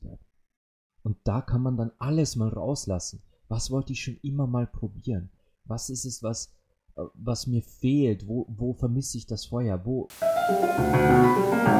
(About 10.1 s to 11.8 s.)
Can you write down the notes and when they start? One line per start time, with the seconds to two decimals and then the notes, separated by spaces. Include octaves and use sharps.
10.22 E5
10.36 F5
10.49 G3
10.62 F4
10.77 D2
10.93 D2
11.09 B2
11.23 B5
11.36 G3
11.52 A#3
11.66 G#1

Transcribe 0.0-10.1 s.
werden. Und da kann man dann alles mal rauslassen. Was wollte ich schon immer mal probieren? Was ist es, was, was mir fehlt? Wo, wo vermisse ich das Feuer? Wo,